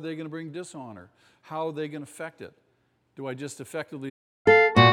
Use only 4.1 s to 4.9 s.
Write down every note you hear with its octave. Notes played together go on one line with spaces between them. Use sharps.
A4 F5
A#2 F#4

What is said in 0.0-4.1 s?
they going to bring dishonor? How are they going to affect it? Do I just effectively